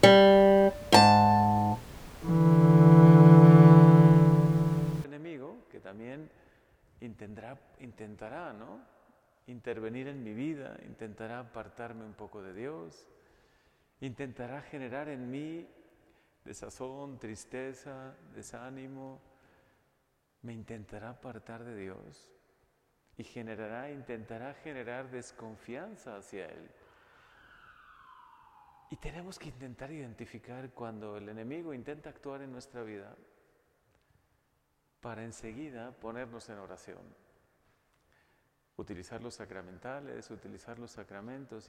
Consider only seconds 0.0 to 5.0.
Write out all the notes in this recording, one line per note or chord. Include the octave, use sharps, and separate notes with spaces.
G3
G#2 A5
D3 E3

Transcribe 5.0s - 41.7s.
enemigo, que también intentará, intentará ¿no? Intervenir en mi vida, intentará apartarme un poco de Dios, intentará generar en mí desazón, tristeza, desánimo, me intentará apartar de Dios y generará, intentará generar desconfianza hacia Él. Y tenemos que intentar identificar cuando el enemigo intenta actuar en nuestra vida para enseguida ponernos en oración utilizar los sacramentales, utilizar los sacramentos